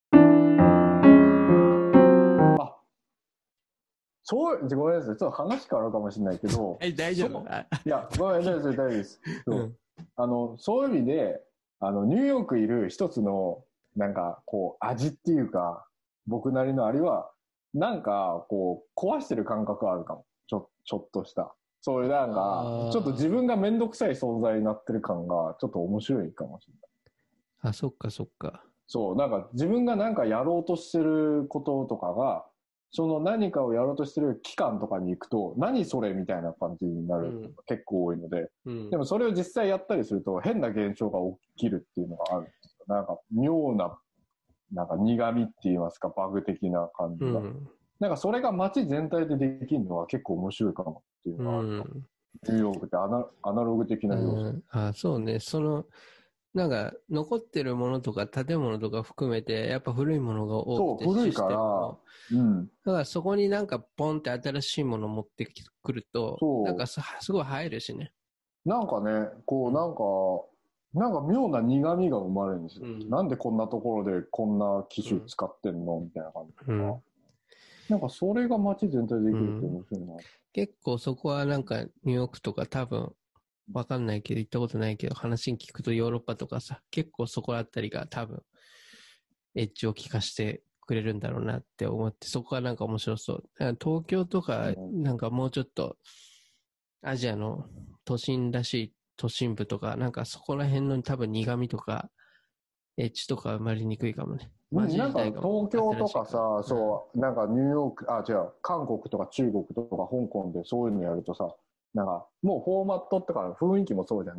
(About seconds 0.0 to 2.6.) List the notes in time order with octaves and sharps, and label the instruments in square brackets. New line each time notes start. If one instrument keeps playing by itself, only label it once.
[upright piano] E3 D4
F2
G#3 C#4
F3
F#3 C4
D#3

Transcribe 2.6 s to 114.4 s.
あ。あ、そう、ごめんなさい。ちょっと話変わるかもしれないけど、 はい、大丈夫？いや、ごめんなさい、大丈夫です。そううん。あの、そういう意味で、あの、ニューヨークいる一つの、なんか、こう、味っていうか、僕なりのあれは、なんか、こう、壊してる感覚あるかも。ちょ、ちょっとした。そういうなんあかー、ちょっと自分がめんどくさい存在になってる感が、ちょっと面白いかもしれない。あ、そっかそっか。そう、なんか自分がなんかやろうとしてることとかが、その何かをやろうとしてる期間とかに行くと、何それみたいな感じになる結構多いので、うんで。もそれを実際やったりすると変な現象が起きるっていうのがあるんですよ。なんか妙な、なんか苦味って言いますか、バグ的な感じが。うん。なんかそれが街全体でできるのは結構面白いかもっていううのがある。ニューヨークってアナアナログ的な要素。うん、あそうね。その、なんか、残ってるものとか建物とか含めて、やっぱ古いものが多くて、そう古いからうん。だからそこになんかポンって新しいもの持ってくるとそう、なんかさすごい入るしね。なんかね、こうなんか、なんか妙な苦味が生まれるんですよ。うんなんでこんなところでこんな機種使ってんの？みたいな感じとか。うんなんかそれが街全体でできるって面白いな。結構そこはなんかニューヨークとか多分わかんないけど行ったことないけど話に聞くとヨーロッパとかさ結構そこあたりが多分エッジを効かしてくれるんだろうなって思ってそこはなんか面白そう。東京とかうんなんかもうちょっとアジアの都心らしい都心部とかなんかそこら辺の多分苦味とかエッジとか生まれにくいかもね。なんか東京とかさ、そう、なんかニューヨーク、あ、違う、韓国とか中国とか香港でそういうのやるとさ、なんかもうフォーマットとか雰囲気もそうじゃん。